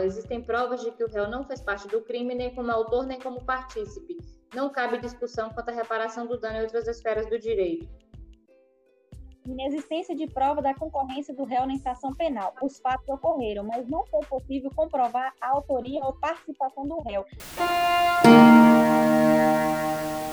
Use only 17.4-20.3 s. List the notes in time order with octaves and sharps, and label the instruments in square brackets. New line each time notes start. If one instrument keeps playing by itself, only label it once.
[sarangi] F4
[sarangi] D#3 [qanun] A#3